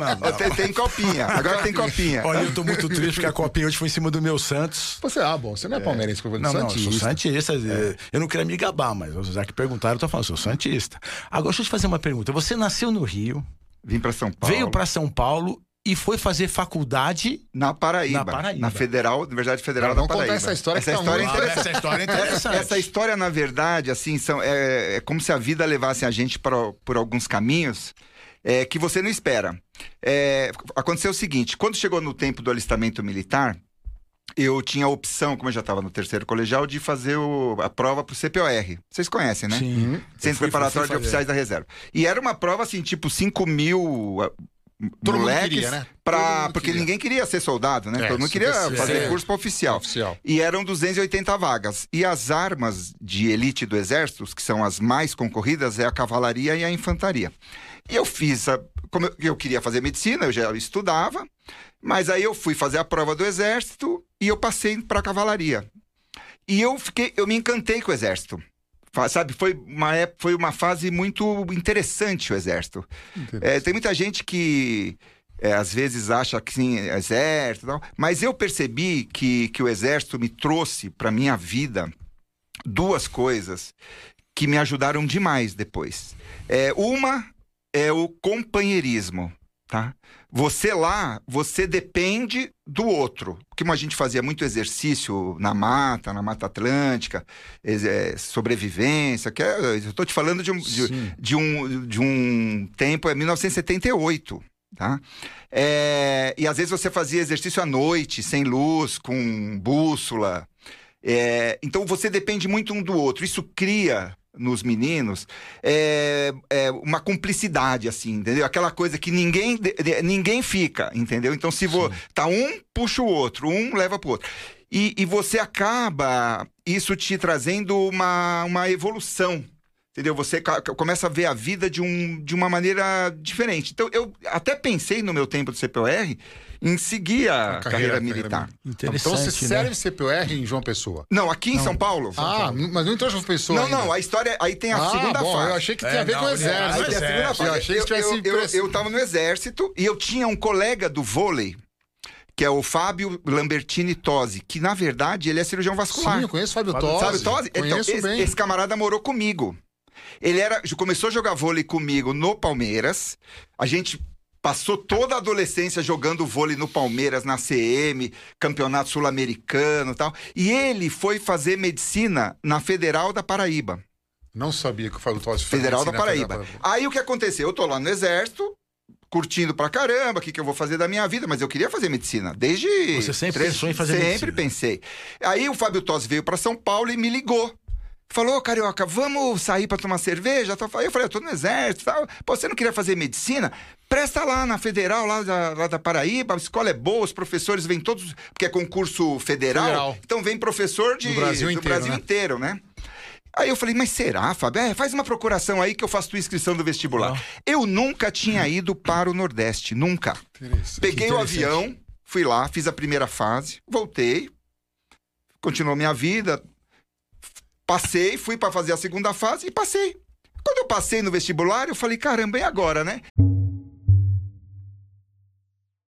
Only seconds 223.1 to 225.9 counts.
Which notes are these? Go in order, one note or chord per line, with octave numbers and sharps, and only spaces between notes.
G2 C#4
G2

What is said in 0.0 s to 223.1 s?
não, não. Tem, tem, copinha. Agora tem copinha. Olha, eu tô muito triste porque a copinha hoje foi em cima do meu Santos. Você, ah, bom, você não é, é. palmeirense, foi não, Santista. Não, eu sou Santista. É. Eu não queria me gabar, mas já que perguntaram, eu tô falando, sou Santista. Agora, deixa eu te fazer uma pergunta. Você nasceu no Rio. Vim para São Paulo. Veio para São Paulo e foi fazer faculdade na Paraíba. Na Paraíba. Na Federal, Universidade Federal da Paraíba. essa história essa história, é interessante. essa história é interessante. Essa, história, na verdade, assim, são, é, é, como se a vida levasse a gente por, por alguns caminhos é, que você não espera. É, aconteceu o seguinte: quando chegou no tempo do alistamento militar, eu tinha a opção, como eu já estava no terceiro colegial, de fazer o, a prova para o CPOR. Vocês conhecem, né? Sim. Centro Preparatório de Oficiais da Reserva. E era uma prova, assim, tipo 5 mil Todo moleques queria, né? pra, porque queria. ninguém queria ser soldado, né? É, Todo mundo queria fazer é. curso para oficial. oficial. E eram 280 vagas. E as armas de elite do exército, que são as mais concorridas, é a cavalaria e a infantaria. E eu fiz, a, como eu, eu queria fazer medicina, eu já estudava, mas aí eu fui fazer a prova do exército e eu passei para a cavalaria. E eu fiquei, eu me encantei com o exército. Sabe, foi uma, foi uma fase muito interessante o exército. É, tem muita gente que é, às vezes acha que sim, exército, mas eu percebi que, que o exército me trouxe para minha vida duas coisas que me ajudaram demais depois. É, uma é o companheirismo tá? Você lá, você depende do outro. Porque a gente fazia muito exercício na mata, na Mata Atlântica, é, sobrevivência, que é, eu estou te falando de um, de, de, um, de um tempo, é 1978. Tá? É, e às vezes você fazia exercício à noite, sem luz, com bússola. É, então você depende muito um do outro. Isso cria nos meninos é, é, uma cumplicidade, assim, entendeu? Aquela coisa que ninguém, ninguém fica, entendeu? Então, se vo, tá um, puxa o outro, um leva pro outro. E, e você acaba isso te trazendo uma, uma evolução entendeu? Você começa a ver a vida de, um, de uma maneira diferente. Então, eu até pensei no meu tempo do CPOR em seguir a, a carreira, carreira, militar. Interessante, então você né? serve CPOR em João Pessoa? Não, aqui em São Paulo. São ah, Paulo. mas não entrou João Pessoa Não, ainda. não, a história, aí tem a ah, segunda bom, fase. Eu achei que tinha é, a ver não, com o exército. Aí tem a segunda fase. Eu achei que tivesse... Eu, eu, eu, eu tava no exército e eu tinha um colega do vôlei que é o Fábio Lambertini Tosi, que na verdade ele é cirurgião vascular. Sim, eu conheço o Fábio, Fábio Tosi. Fábio Tosi? Então, esse, esse, camarada morou comigo. Ele era, começou a jogar vôlei comigo no Palmeiras. A gente passou toda a adolescência jogando vôlei no Palmeiras, na CM, campeonato sul-americano e tal. E ele foi fazer medicina na Federal da Paraíba. Não sabia que o Fábio Tosi Federal da Paraíba. Federal. Aí o que aconteceu? Eu tô lá no exército, curtindo pra caramba, o que, que eu vou fazer da minha vida, mas eu queria fazer medicina, desde... Você sempre três, pensou em fazer sempre medicina? Sempre pensei. Aí o Fábio Tosi veio para São Paulo e me ligou. Falou, Carioca, vamos sair para tomar cerveja? Eu falei, eu tô no exército tal. Pô, você não queria fazer medicina? Presta lá na Federal, lá da, lá da Paraíba, a escola é boa, os professores vêm todos, porque é concurso federal, federal. então vem professor de, do Brasil, do inteiro, Brasil né? inteiro, né? Aí eu falei, mas será, Fábio? É, faz uma procuração aí que eu faço tua inscrição do vestibular. Não. Eu nunca tinha ido para o Nordeste, nunca. Peguei o avião, fui lá, fiz a primeira fase, voltei, continuou minha vida, Passei, fui para fazer a segunda fase e passei. Quando eu passei no vestibular, eu falei, caramba, e agora, né?